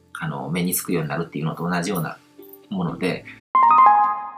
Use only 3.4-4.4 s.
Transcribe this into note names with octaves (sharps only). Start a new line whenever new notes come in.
C6
A#5
D#6
C6
G#5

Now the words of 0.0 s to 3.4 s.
あの、目につくようになるっていうのと同じようなもので、